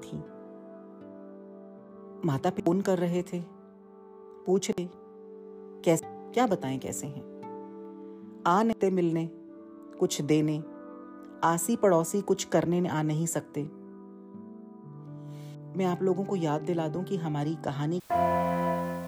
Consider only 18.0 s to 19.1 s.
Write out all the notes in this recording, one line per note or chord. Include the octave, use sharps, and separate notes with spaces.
F2 F4 E5 B5